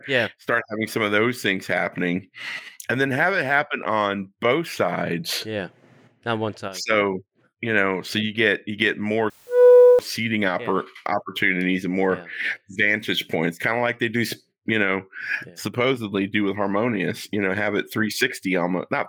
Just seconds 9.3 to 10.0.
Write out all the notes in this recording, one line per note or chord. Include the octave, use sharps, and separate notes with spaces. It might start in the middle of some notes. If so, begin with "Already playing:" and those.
B4